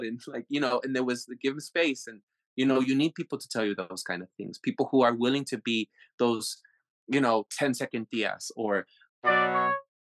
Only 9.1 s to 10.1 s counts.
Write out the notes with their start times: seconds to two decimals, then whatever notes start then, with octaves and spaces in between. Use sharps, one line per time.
9.24 B2 F#3 D5
9.53 C#5